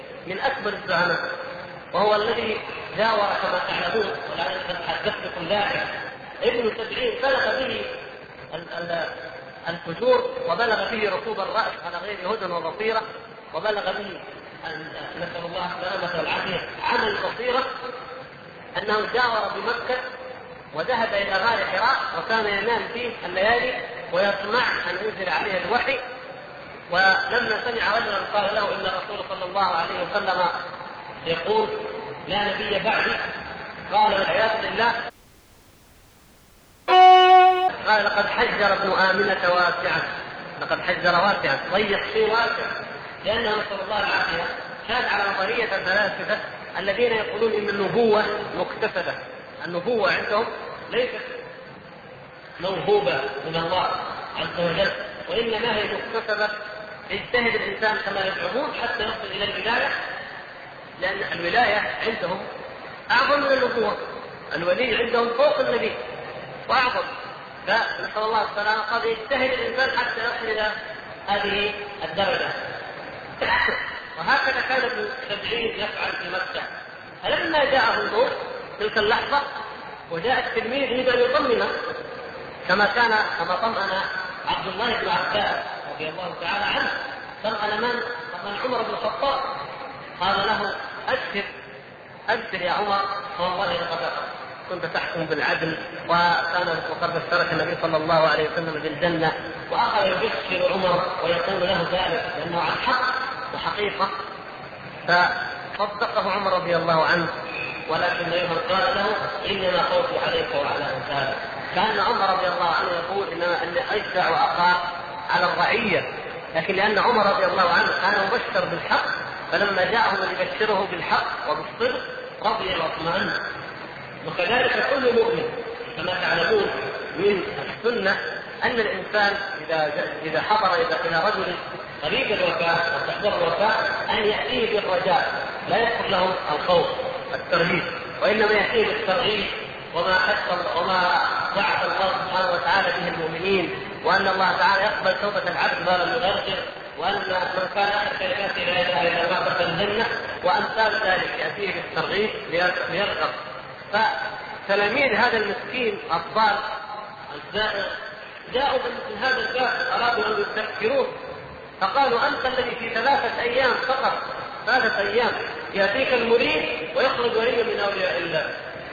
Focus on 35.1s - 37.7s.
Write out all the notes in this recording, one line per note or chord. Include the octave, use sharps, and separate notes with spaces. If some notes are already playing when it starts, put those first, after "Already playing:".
F#4 F#5